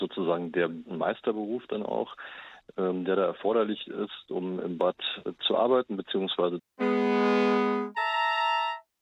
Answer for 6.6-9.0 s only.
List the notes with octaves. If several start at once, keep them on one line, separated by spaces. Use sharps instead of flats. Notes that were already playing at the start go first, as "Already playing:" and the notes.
G#3 B3
E5 A5 A#5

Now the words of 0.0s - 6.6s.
sozusagen der Meisterberuf dann auch der da erforderlich ist, um im Bad zu arbeiten, beziehungsweise